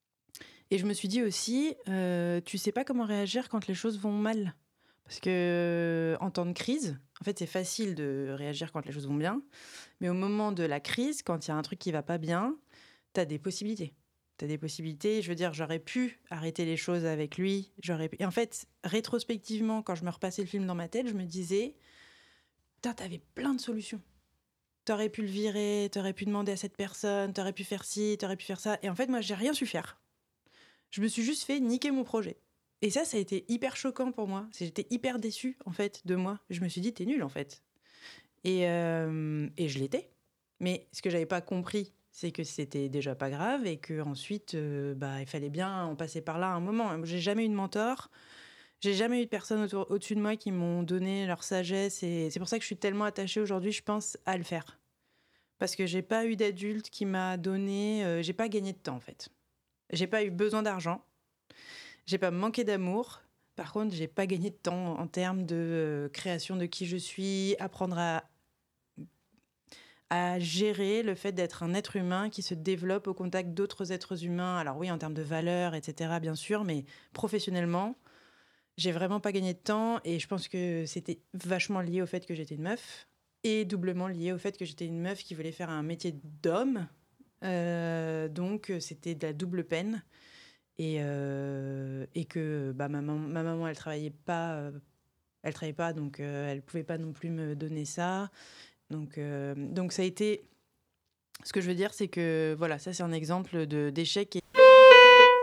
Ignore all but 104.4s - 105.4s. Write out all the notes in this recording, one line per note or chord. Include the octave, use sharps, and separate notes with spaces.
C5
B4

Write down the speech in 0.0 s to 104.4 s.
Et je me suis dit aussi, tu sais pas comment réagir quand les choses vont mal. Parce que en temps de crise, en fait, c'est facile de réagir quand les choses vont bien, mais au moment de la crise, quand il y a un truc qui va pas bien, tu as des possibilités des possibilités. Je veux dire, j'aurais pu arrêter les choses avec lui. J'aurais Et en fait, rétrospectivement, quand je me repassais le film dans ma tête, je me disais, putain, t'avais plein de solutions. T'aurais pu le virer, t'aurais pu demander à cette personne, t'aurais pu faire ci, t'aurais pu faire ça. Et en fait, moi, j'ai rien su faire. Je me suis juste fait niquer mon projet. Et ça, ça a été hyper choquant pour moi. J'étais hyper déçue, en fait, de moi. Je me suis dit, t'es nul, en fait. Et, euh, et je l'étais. Mais ce que j'avais pas compris, c'est que c'était déjà pas grave et que ensuite euh, bah il fallait bien en passer par là à un moment. J'ai jamais eu de mentor. J'ai jamais eu de personnes au-dessus de moi qui m'ont donné leur sagesse et c'est pour ça que je suis tellement attachée aujourd'hui, je pense, à le faire. Parce que j'ai pas eu d'adulte qui m'a donné, euh, j'ai pas gagné de temps en fait. J'ai pas eu besoin d'argent, j'ai pas manqué d'amour. Par contre, j'ai pas gagné de temps en termes de euh, création de qui je suis, apprendre à à gérer le fait d'être un être humain qui se développe au contact d'autres êtres humains. Alors oui, en termes de valeurs, etc., bien sûr, mais professionnellement, j'ai vraiment pas gagné de temps et je pense que c'était vachement lié au fait que j'étais une meuf et doublement lié au fait que j'étais une meuf qui voulait faire un métier d'homme. Euh, donc c'était de la double peine et, euh, et que bah, ma, maman, ma maman elle travaillait pas Elle travaillait pas, donc elle pouvait pas non plus me donner ça. Donc, donc ça a été ce que je veux dire, c'est que voilà, ça c'est un exemple d'échec qui a